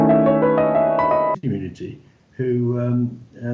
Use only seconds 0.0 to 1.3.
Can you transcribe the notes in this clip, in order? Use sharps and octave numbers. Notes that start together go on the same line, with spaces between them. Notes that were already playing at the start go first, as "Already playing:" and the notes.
Already playing: D#3 A3 C#4 E4 G#5
E5
C#5
B4
D#5
E5
B5
D#5